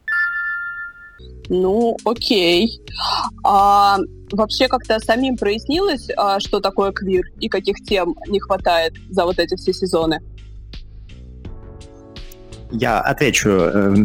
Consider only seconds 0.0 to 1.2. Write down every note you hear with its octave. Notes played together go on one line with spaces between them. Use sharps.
F6 A6